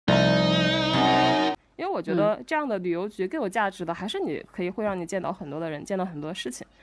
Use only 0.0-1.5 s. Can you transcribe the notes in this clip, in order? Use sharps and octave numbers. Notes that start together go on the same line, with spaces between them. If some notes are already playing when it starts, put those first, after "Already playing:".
C2 F3 A3 D#4 A#5
F#2 C3 C4